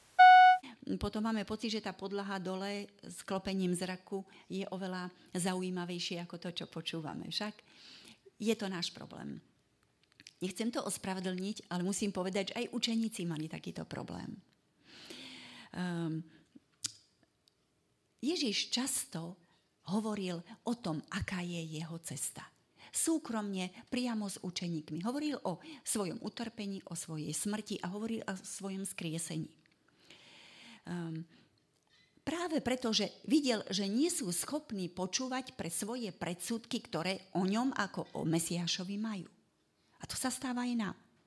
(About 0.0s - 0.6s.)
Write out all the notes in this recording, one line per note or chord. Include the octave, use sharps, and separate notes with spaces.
F#5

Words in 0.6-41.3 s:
potom máme pocit, že tá podlaha dole s klopením zraku je oveľa zaujímavejšie ako to, čo počúvame. Však je to náš problém. Nechcem to ospravedlniť, ale musím povedať, že aj učeníci mali takýto problém. Um, Ježiš často hovoril o tom, aká je jeho cesta. Súkromne, priamo s učeníkmi. Hovoril o svojom utrpení, o svojej smrti a hovoril o svojom skriesení. Um, práve preto, že videl, že nie sú schopní počúvať pre svoje predsudky, ktoré o ňom ako o Mesiášovi majú. A to sa stáva aj nám.